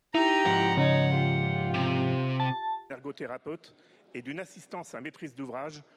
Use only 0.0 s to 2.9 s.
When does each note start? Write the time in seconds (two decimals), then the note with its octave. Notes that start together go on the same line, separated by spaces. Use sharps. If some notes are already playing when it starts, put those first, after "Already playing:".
0.15 D#4 E4 G4 A#5
0.46 G#2 F3 F#5
0.77 C#3 D#4 C#5
1.14 F4 G4
1.74 C3
2.40 A5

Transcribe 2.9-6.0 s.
ergothérapeute et d'une assistance à maîtrise d'ouvrage